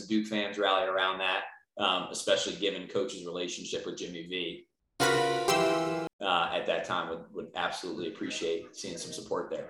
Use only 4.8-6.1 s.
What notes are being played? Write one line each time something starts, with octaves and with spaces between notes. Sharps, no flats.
C#3 F4 F#4 A#4 B4 B5
E3 G4 C6 E6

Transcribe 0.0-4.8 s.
Duke fans rally around that, um, especially given coach's relationship with Jimmy V.